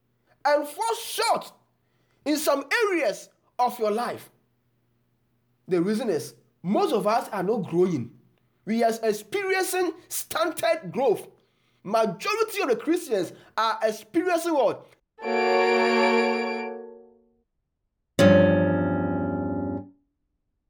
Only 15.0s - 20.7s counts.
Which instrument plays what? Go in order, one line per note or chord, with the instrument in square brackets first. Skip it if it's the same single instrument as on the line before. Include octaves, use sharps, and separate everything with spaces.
[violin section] A#3 F#4 A4 C#5 D7
[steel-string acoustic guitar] E2 G2 F3 C#4